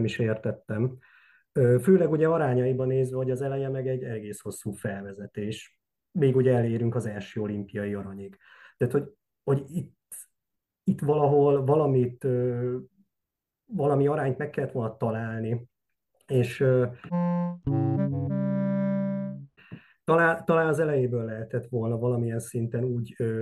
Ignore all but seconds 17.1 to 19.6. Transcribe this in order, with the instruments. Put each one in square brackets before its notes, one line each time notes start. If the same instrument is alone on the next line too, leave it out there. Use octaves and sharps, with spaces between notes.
[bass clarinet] F3
[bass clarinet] A2 [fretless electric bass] C#3
[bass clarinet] G3
G2
G3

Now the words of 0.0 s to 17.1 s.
is értettem. Főleg ugye arányaiban nézve, hogy az eleje meg egy egész hosszú felvezetés még ugye elérünk az első olimpiai aranyig. Tehát, hogy, hogy itt, itt valahol valamit, valami arányt meg kellett volna találni, és